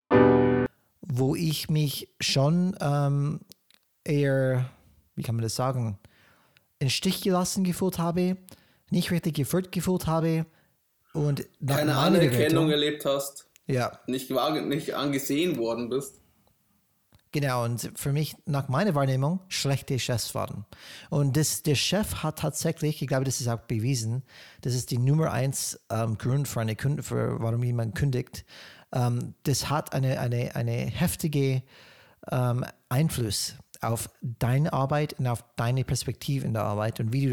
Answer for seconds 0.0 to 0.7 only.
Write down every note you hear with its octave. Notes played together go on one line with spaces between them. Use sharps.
E2 B2 G3 B3 D4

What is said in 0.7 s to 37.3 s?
wo ich mich schon ähm, eher, wie kann man das sagen, in Stich gelassen gefühlt habe, nicht richtig geführt gefühlt habe und Keine Anerkennung erlebt hast, Ja, nicht, nicht angesehen worden bist. Genau, und für mich, nach meiner Wahrnehmung, schlechte Chefs waren. Und das, der Chef hat tatsächlich, ich glaube, das ist auch bewiesen, das ist die Nummer eins ähm, Grund für eine Künde, für warum jemand kündigt. Ähm, das hat eine, eine, eine heftige ähm, Einfluss auf deine Arbeit und auf deine Perspektive in der Arbeit und wie du